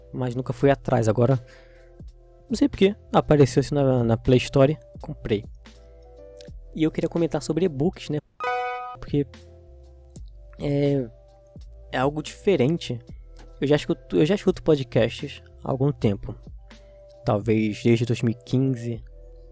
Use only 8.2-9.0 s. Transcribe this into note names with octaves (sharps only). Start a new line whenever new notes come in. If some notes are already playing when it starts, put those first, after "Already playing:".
B4 F#5 D#6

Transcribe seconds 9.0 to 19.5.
Porque é, é algo diferente. Eu já, escuto, eu já escuto podcasts há algum tempo. Talvez desde 2015.